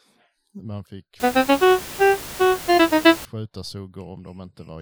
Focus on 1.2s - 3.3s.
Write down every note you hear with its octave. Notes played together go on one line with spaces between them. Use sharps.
B3
C4
C#4
F#4
G4
F#4
F4
E4
D#4
E4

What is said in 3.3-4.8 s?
skjuta suggor om de inte var